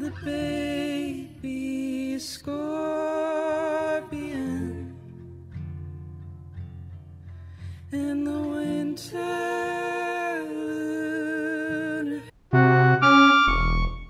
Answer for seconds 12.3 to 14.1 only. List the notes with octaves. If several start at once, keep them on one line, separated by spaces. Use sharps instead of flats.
C3 F#4
C#4 D6 F6
E1 C#6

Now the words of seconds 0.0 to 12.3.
the baby scorpion. And the winter lunar